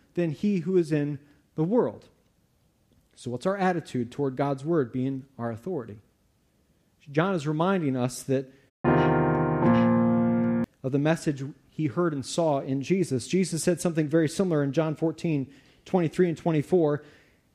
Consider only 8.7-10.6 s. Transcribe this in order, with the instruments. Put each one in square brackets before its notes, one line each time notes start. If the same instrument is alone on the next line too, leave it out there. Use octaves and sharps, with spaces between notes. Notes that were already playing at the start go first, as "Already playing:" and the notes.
[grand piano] E2 C3 D#3 F4
A#2 F3